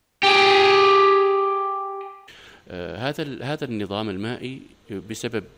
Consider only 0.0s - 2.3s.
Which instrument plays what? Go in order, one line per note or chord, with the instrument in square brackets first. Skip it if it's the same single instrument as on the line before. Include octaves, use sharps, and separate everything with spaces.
[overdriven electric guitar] G4 G#4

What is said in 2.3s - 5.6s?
آه، هذا هذا النظام المائي بسبب